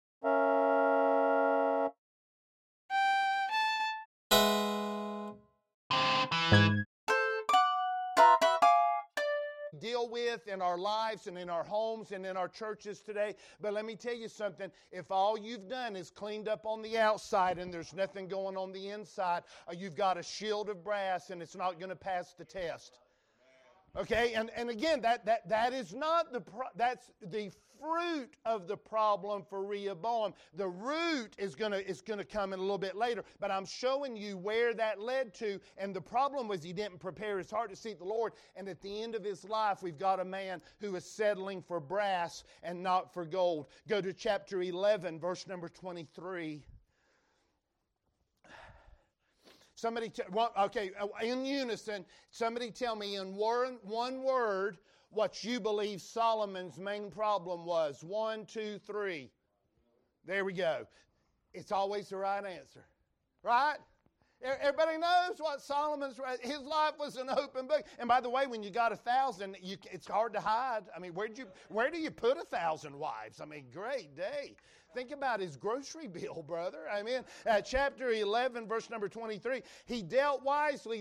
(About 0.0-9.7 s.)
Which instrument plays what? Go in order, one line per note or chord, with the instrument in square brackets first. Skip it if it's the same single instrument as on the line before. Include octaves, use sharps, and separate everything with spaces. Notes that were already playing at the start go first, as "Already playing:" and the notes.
[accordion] C#4 A#4 E5 F5
[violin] G5
A5
[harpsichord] G#3 B4 E5 F#5
[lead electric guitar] D3 C4
E3
[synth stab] G#2 G#6
[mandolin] A4 C5
F#5 D6
F4 B4 E5 A#5
F#4 B4 E5
F5 G#5 D6
D5